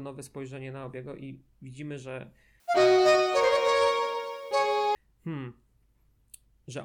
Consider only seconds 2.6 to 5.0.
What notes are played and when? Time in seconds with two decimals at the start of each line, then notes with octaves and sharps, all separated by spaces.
2.68 F5
2.75 F#4 D#5
3.05 D#5
3.34 A#4 C#5
3.43 C5
3.51 C#5
3.64 C#5
4.52 G#4 C#5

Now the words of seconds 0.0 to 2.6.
nowe spojrzenie na obiego i widzimy, że